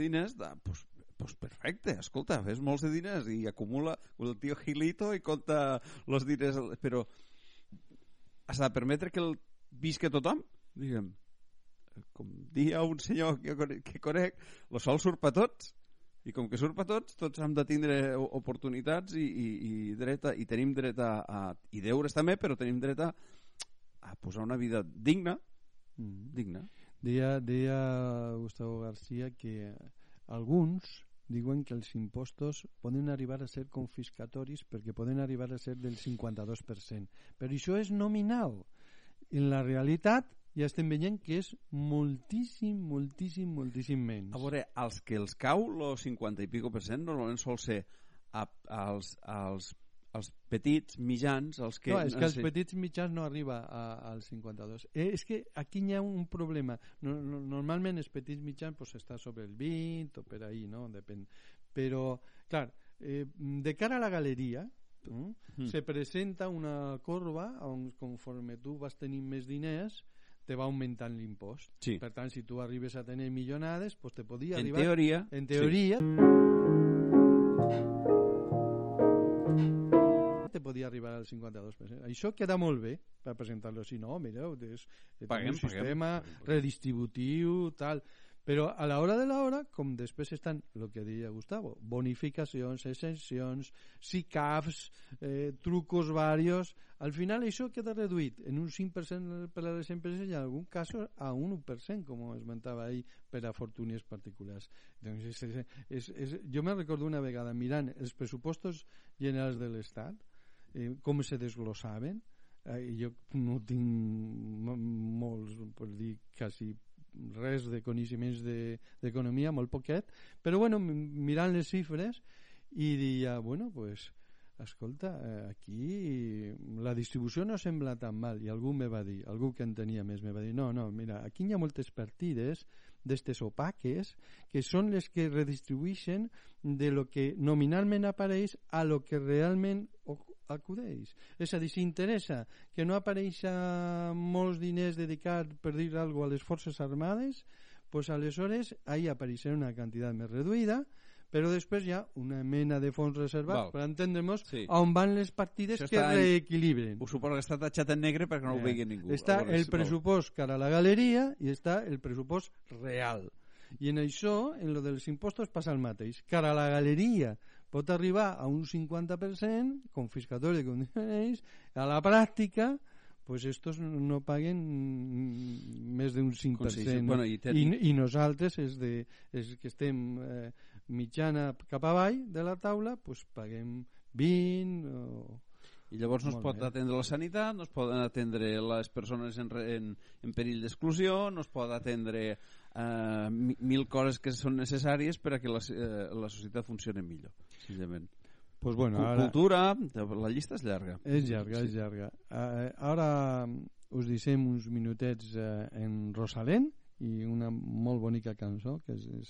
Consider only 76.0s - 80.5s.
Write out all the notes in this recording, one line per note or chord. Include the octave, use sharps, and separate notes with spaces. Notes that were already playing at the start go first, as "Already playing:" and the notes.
Already playing: D#3
G#3 C#4 F#4
D#3
G#3 C#4 F#4
A#2
A#3 D#4 G#4
A#2
A#3 D#4 G#4
D#3
A#3 E4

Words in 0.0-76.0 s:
diners, da, pues, pues perfecte, escolta, fes molts de diners i acumula el tio Gilito i compta els diners, però has de permetre que el visca tothom, diguem. Com dia un senyor que, que conec, lo sol surt per tots. I com que surt per tots, tots hem de tindre oportunitats i, i, i, dret a, i tenim dret a, a, i deures també, però tenim dret a, a posar una vida digna, mm. digna. Deia, deia Gustavo García que alguns diuen que els impostos poden arribar a ser confiscatoris perquè poden arribar a ser del 52%. Però això és nominal en la realitat ja estem veient que és moltíssim, moltíssim, moltíssim menys. A veure, els que els cau el 50 i pico per cent normalment sol ser a, als, als els petits, mitjans, els que... No, és que els petits mitjans no arriba a, al 52. Eh, és que aquí hi ha un problema. No, no, normalment els petits mitjans pues, està sobre el 20 o per ahí, no? Depèn. Però, clar, eh, de cara a la galeria, Mm. se presenta una corba on conforme tu vas tenint més diners te va augmentant l'impost. Sí. Per tant, si tu arribes a tenir millonades, pues te podia en arribar... Teoria, en teoria,